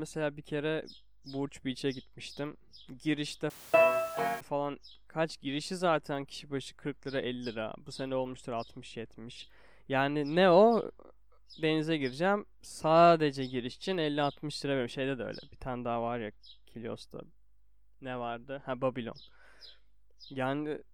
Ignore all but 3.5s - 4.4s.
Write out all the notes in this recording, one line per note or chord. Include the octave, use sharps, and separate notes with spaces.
B2 E5
F#3 A#3 C#4